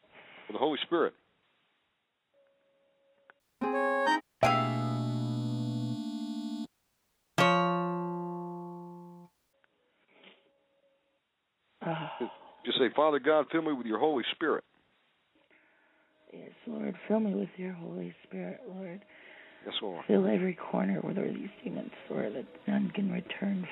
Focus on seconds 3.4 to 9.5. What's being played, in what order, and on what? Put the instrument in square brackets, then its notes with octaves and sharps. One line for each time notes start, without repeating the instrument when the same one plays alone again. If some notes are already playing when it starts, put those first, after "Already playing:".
[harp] C4 G#4
[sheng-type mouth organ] C#5
[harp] D#4 E4 [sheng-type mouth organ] A#5 G6
[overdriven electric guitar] B2 [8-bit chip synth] A3 A#3 D4 [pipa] G4 G#4 F5 [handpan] E5
[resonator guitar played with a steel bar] F3 C#5